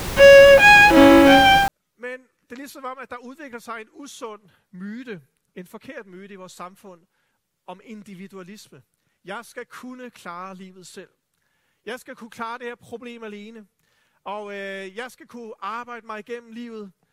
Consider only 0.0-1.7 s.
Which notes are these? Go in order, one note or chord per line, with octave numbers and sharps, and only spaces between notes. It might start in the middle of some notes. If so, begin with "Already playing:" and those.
C#5
G#5
C#4 E4
G5